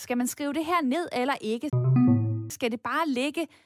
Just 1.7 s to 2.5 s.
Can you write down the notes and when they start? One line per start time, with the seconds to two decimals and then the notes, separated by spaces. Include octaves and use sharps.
1.73 B2
1.84 C3
1.96 B3
2.08 A2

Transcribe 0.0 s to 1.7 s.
Skal man skrive det her ned eller ikke?